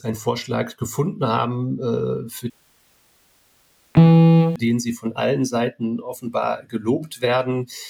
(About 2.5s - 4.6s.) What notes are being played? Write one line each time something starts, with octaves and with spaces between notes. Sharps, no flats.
E3